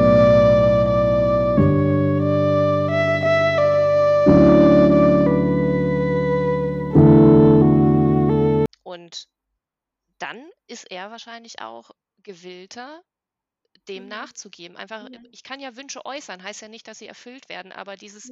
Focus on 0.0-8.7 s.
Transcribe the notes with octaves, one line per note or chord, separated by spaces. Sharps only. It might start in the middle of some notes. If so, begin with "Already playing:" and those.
Already playing: B1 A2 F#3 B3 D5
D5
G2 D3 G3 C#5
D5
E5
E5
D5
D2 D3 F#3 C#4 E4
D5
B4
E2 D3 A3 E4 A4
F#4
A4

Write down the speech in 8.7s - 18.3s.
und dann ist er wahrscheinlich auch gewillter, dem mhm. nachzugeben. Einfach, ja. ich kann ja Wünsche äußern, heißt ja nicht, dass sie erfüllt werden, aber dieses mhm.